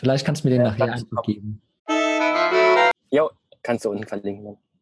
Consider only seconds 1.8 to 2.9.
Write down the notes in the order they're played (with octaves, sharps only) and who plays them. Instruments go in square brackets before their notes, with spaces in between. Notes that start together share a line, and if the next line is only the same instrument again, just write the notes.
[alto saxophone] D#4 [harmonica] A4 E5
[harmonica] B3 E4
F3 E5
[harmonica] F#3 A3 E4 [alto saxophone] F#4
[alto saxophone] B4 [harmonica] F5 G5 A#5